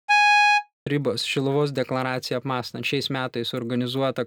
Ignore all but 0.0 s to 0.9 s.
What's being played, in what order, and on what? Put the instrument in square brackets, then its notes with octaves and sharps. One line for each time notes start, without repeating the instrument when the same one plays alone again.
[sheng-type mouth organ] G#5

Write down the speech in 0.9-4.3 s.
ribos. Šilovos deklaracija apmastant šiais metais organizuota